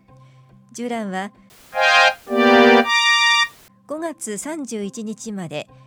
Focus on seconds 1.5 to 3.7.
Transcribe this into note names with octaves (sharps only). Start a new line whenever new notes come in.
C5 D#5 F5 G5 G#5
A#3 B3 G4 D5
A#5 D6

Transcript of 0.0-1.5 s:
縦覧は